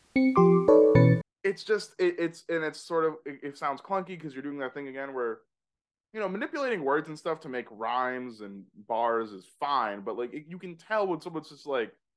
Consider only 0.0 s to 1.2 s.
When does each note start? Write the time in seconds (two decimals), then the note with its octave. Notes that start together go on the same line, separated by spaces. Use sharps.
0.16 C4 C#7
0.36 F3 G4 C6 D6
0.68 D#4 A4 B4 C#5 D5
0.95 B2 E3 C#4 B4 A6 C#7